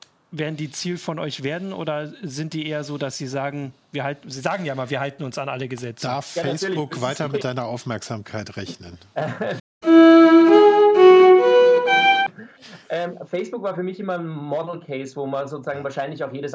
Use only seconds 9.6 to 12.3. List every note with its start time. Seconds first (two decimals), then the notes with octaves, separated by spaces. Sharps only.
9.85 E4
10.51 G#4
10.96 F#4
11.41 B4
11.88 G5